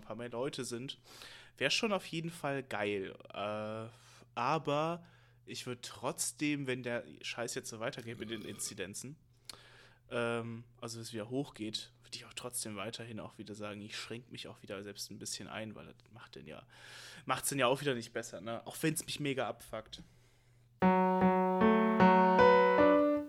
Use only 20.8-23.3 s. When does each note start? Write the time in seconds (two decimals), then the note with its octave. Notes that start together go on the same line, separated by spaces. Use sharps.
20.82 F#3
21.21 F#3
21.61 A3
22.00 F#3
22.39 B4
22.78 D4